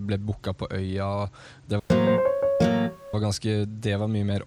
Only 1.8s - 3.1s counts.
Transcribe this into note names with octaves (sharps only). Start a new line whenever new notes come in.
A2 F#3 A#3 C5
C5
C5
C#5
C#5
A2 F#3 A#3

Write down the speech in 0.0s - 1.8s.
ble booka på Øya. Det